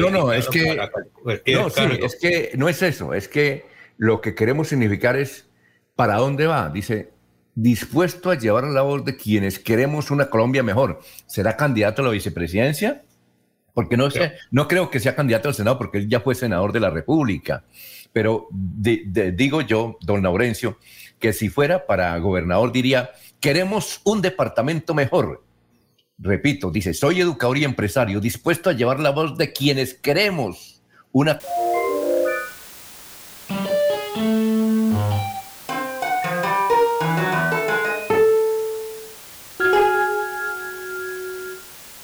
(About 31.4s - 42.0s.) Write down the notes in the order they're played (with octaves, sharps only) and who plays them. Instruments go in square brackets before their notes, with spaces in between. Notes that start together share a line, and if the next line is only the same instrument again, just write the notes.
[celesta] C#5 F5
F4 A#4 D#5 F5
G4 A#4 B4 C6 C7
D4 B4 D5
D4 F4 B4 C5 D5 D#5
D#6 F#6 A6 D7
[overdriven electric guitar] G3
D5
G#4
A3
G#2
G5
[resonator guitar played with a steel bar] C4
F#5
F3
G3
A#4
E3
F#3
E2
A4
G#3
D#5
[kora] A4
[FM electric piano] F#4 F6 G#6
[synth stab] G#4